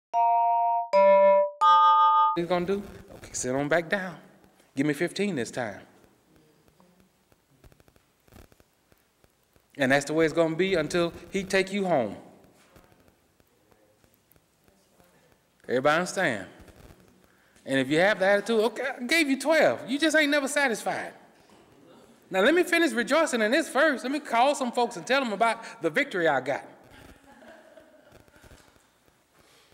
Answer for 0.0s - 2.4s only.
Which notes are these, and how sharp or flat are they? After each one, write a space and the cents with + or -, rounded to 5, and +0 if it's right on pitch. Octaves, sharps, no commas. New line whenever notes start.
F5 +0 A#5 +0
D5 -5 B5 -15
A5 +5 D#6 -25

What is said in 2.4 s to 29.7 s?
he's going to do? Okay, sit on back down. Give me 15 this time. And that's the way it's going to be until he take you home. Everybody understand? And if you have the attitude, okay, I gave you 12. You just ain't never satisfied. Now let me finish rejoicing in this first. Let me call some folks and tell them about the victory I got.